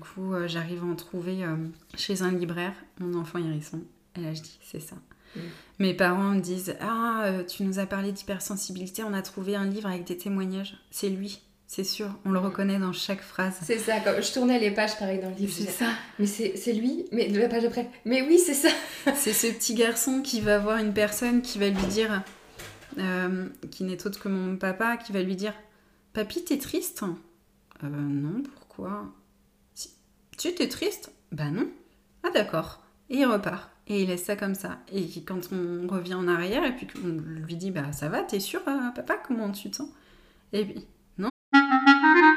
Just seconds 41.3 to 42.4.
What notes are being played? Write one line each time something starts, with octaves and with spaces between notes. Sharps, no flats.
C#4
C4
C#4
D#4
F4
D#4